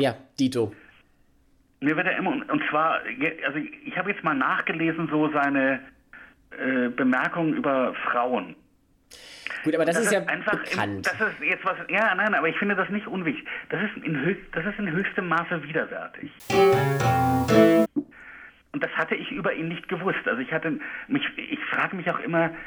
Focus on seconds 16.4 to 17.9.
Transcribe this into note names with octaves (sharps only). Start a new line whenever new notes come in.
F#3 G4
C#3
F2 B2
E3 A3